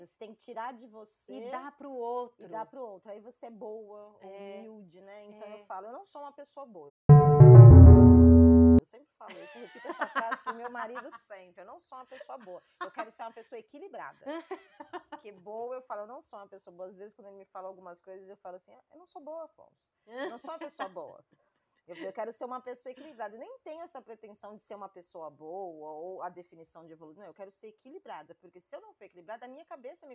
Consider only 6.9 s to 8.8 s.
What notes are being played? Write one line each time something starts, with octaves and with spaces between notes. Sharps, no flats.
D3
B2
A#2
F2
E2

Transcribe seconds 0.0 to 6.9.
Você tem que tirar de você e dar para o outro. E dar para o outro. Aí você é boa, é. humilde, né? Então eu é. falo, eu não sou uma pessoa boa.